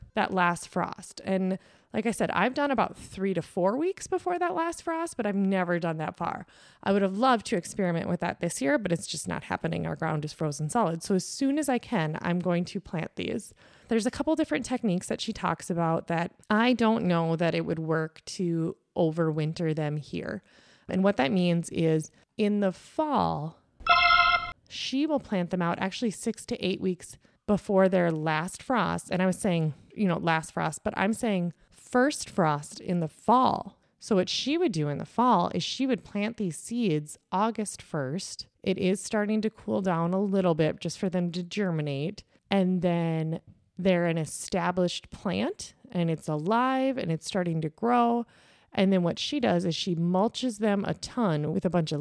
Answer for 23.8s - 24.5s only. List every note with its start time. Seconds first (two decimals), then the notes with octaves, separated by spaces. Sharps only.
23.87 E6
23.89 F5
23.92 C6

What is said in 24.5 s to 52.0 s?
she will plant them out actually six to eight weeks before their last frost. And I was saying, you know, last frost, but I'm saying first frost in the fall. So, what she would do in the fall is she would plant these seeds August 1st. It is starting to cool down a little bit just for them to germinate. And then they're an established plant and it's alive and it's starting to grow. And then what she does is she mulches them a ton with a bunch of